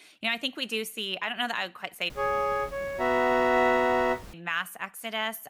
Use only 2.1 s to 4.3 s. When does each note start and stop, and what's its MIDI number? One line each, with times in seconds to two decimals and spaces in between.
2.17 2.63 68
2.17 2.63 73
2.72 2.97 73
2.99 4.12 59
2.99 4.12 66
2.99 4.12 76
2.99 4.12 82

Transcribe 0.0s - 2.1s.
You know i think we do see i don't know that i would quite say